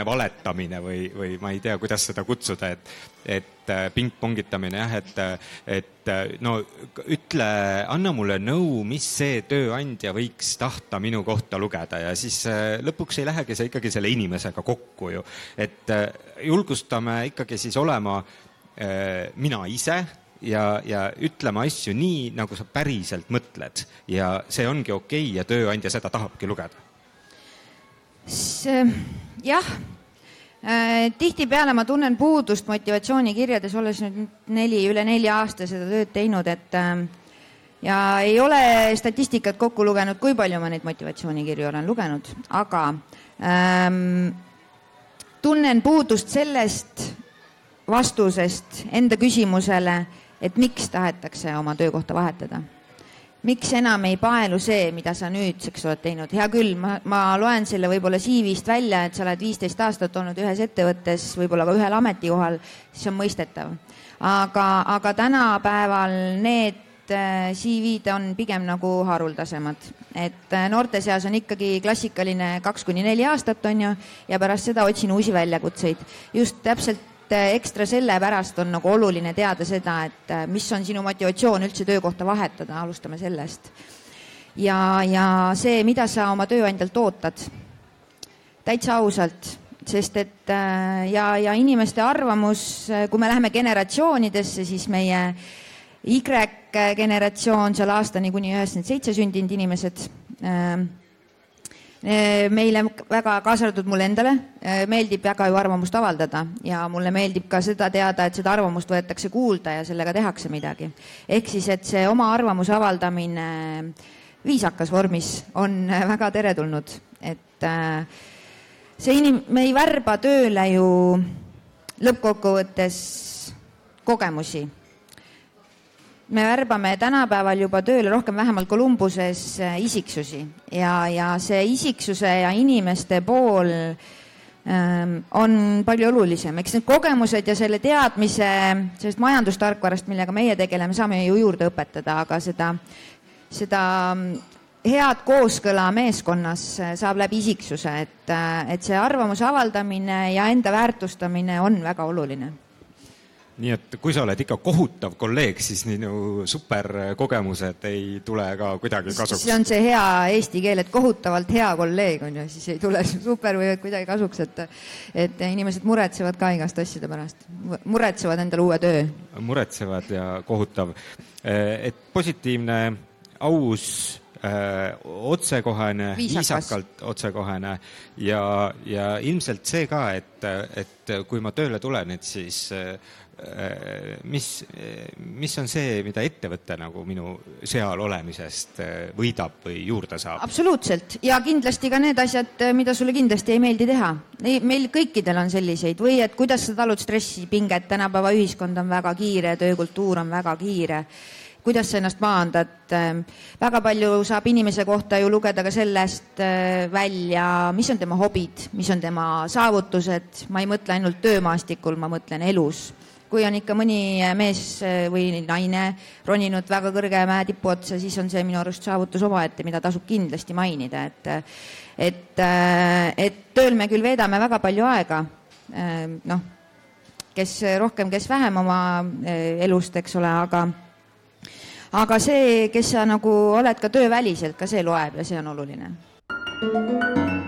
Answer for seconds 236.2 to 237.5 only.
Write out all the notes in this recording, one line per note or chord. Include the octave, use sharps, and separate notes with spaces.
F6
F7
A3
F5
B3
F#6
F#2
E7